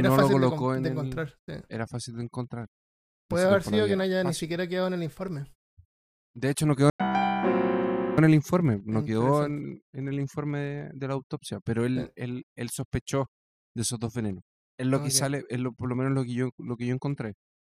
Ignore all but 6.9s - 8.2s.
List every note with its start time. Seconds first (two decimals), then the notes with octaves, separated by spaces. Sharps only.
7.00 C2 F#5
7.15 G5
7.22 F#5
7.43 A#2 F#3 C4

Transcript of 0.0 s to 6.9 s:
era no lo de, colocó en de el- sí. Era fácil de encontrar. Puede haber sido que no haya ni siquiera quedado en el informe. De hecho, no quedó